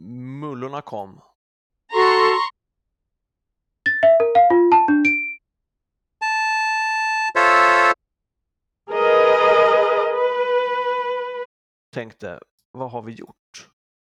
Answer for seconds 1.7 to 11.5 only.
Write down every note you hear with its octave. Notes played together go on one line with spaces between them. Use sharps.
F#4 A4 A#5 C6 C#6
A6
E5
A#4
F5
F4
A5
D4
D7
A5
F4 A4 C5 C#5 E5
G#4 A#4 B4 D#5
B4